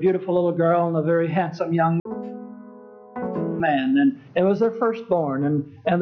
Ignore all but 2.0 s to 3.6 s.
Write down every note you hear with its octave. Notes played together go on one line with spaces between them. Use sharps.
A3
G#3 B3
B3
F#3 A3
E3 G#3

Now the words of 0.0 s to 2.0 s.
beautiful little girl and a very handsome young